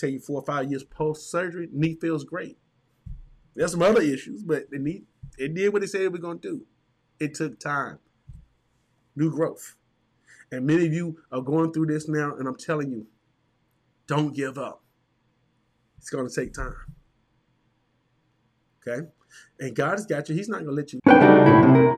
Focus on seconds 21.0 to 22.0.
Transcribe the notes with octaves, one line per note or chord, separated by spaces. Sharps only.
C#4 D4 B4 C5 G5
C#3 G3 A3 D4 D#4 F#4
B1 A2 E4
C3
A#4